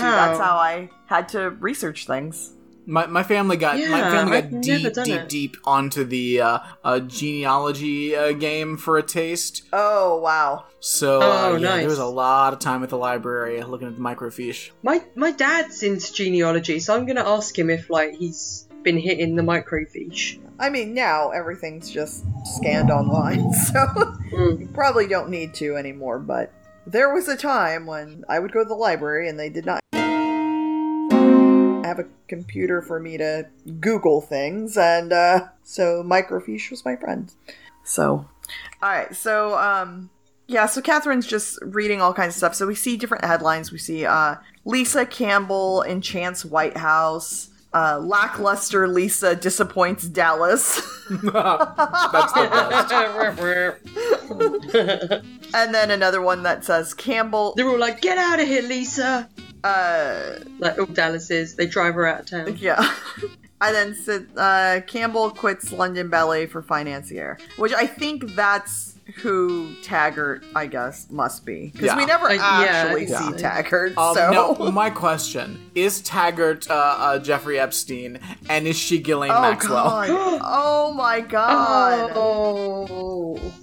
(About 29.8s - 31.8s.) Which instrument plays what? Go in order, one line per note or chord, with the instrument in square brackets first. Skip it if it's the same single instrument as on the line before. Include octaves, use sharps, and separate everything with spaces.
[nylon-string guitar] D#4 E5 F5
[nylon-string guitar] G#3 A#3 F#4 [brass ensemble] C4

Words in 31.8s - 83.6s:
have a computer for me to Google things, and uh, so microfiche was my friend. So, all right, so um, yeah, so Catherine's just reading all kinds of stuff. So we see different headlines. We see uh, Lisa Campbell enchants White House. Uh, lackluster Lisa disappoints Dallas. That's the best. and then another one that says Campbell. They're all like, "Get out of here, Lisa!" Uh, like all Dallas is. They drive her out of town. Yeah. and then said uh, Campbell quits London Ballet for financier, which I think that's who Taggart, I guess, must be because Yeah. we never Uh, actually yeah. see Taggart. Um, so no, my question is Taggart uh, uh, Jeffrey Epstein, and is she Ghislaine oh Maxwell? god, oh my god. Oh,